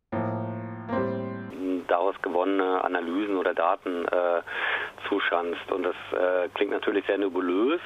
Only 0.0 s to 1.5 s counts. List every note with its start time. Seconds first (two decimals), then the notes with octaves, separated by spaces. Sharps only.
0.12 A2 F3 A#3
0.89 A#3
0.92 A2 G3 C4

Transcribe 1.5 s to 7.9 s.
daraus gewonnene Analysen oder Daten äh, zuschanzt. Und das äh, klingt natürlich sehr nebulös.